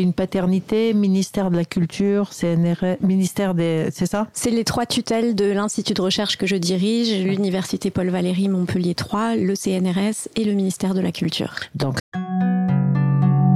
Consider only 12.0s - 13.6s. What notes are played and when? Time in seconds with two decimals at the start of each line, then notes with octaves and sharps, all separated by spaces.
12.13 F#3 G#6
12.40 B3
12.68 C#3
12.95 D4
13.22 F#3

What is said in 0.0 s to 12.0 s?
une paternité, ministère de la Culture, CNRS, ministère des, c'est ça? C'est les trois tutelles de l'Institut de recherche que je dirige, l'Université Paul Valéry Montpellier 3, le CNRS et le ministère de la Culture. Donc